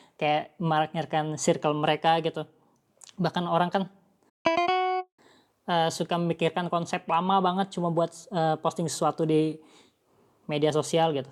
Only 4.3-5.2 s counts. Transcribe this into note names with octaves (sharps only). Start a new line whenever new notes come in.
E4
F4
F#4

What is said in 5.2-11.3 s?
uh, suka memikirkan konsep lama banget cuma buat uh, posting sesuatu di media sosial gitu.